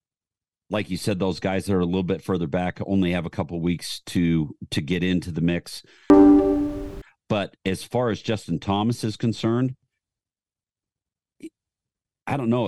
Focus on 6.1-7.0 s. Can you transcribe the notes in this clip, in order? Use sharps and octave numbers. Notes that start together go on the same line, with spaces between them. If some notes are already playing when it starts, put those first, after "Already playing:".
Already playing: D4 G4